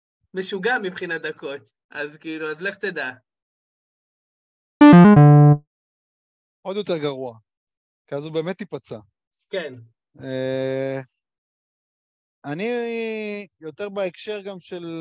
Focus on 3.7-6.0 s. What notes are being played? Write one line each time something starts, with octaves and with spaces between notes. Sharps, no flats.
D4
F3
G#3
D3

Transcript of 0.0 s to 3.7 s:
משוגע מבחינת דקות, אז כאילו, אז לך תדע.